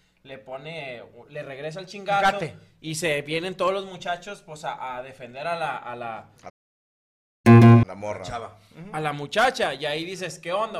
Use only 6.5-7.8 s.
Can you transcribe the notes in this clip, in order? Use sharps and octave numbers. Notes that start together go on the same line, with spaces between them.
A#2
A#2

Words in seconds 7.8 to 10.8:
la morra. Chava. a la muchacha y ahí dices, ¿qué onda?